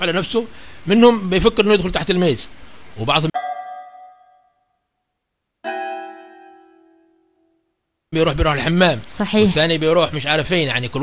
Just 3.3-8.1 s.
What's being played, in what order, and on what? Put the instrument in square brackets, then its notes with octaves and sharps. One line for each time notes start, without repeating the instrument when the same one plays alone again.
[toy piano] D5 F5 F#5 D6 D#6
[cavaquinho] E4 F#4 G5 G#5